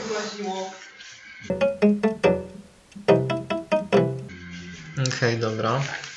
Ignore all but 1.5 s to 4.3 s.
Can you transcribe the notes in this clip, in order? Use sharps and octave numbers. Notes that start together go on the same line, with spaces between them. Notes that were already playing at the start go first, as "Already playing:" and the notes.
Already playing: E2 B2 F#3
C#4
G#3
A3
E2 B2 F#3 D4
C2 C3 E3 D#4
E4
E4
D#4
C2 C3 E3 E4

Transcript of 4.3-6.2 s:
Okej, dobra.